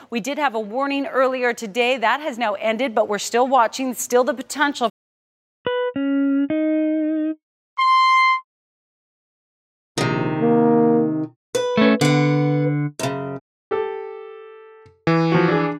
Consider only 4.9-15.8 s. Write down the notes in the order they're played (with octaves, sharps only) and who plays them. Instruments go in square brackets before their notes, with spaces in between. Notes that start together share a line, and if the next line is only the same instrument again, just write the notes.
[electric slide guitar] B4
C#4
D#4
[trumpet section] C6
[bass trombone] A#1 [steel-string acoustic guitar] C3 D#3
[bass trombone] A#3
[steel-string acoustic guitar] B4
[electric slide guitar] A3 C#4
[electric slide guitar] D3 [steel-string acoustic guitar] B3 F#5
[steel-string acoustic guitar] F#2 C#3
[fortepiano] G4 A4
[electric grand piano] E3
[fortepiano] F3 F#4
D4 G#4